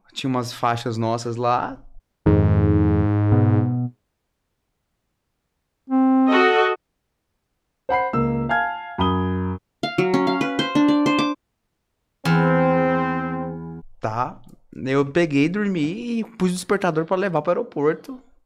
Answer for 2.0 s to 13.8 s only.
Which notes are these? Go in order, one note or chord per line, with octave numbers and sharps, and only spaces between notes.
F2 G#2 D#3
B2
C4
F#4 A4 D#5
C5 F#5 B5 C7
C#2 A#3 E6
F5 G#5 A5 F6 G#6
F#2 B5 D#6 G7
F5
F#3
C#4
F5
B4
C5
D4
D5
C5
D6
E2 C4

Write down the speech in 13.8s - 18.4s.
tá? Eu peguei, dormi e pus o despertador pra levar pro aeroporto